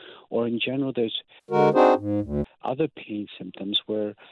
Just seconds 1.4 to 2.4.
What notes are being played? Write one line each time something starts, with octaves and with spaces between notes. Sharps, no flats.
D3 G#3 F#4 A#4
C4 D4 D#4 F#4 G#4 C5
G#2
D2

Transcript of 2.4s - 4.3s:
other pain symptoms where